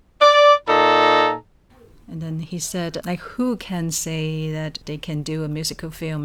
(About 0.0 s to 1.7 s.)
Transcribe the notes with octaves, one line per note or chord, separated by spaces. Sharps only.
D5
A#2 D#4 A4 A#5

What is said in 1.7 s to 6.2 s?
and then he said, like, who can say that they can do a musical film